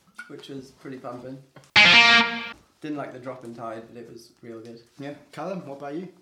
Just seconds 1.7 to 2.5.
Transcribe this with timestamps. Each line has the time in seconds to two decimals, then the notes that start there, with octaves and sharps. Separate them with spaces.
1.77 G#3
1.85 F3
1.94 A#3